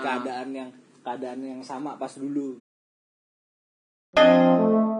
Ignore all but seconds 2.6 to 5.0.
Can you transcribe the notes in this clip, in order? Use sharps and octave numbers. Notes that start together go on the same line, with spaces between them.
F3 C4 D4 G#4 D#5
A3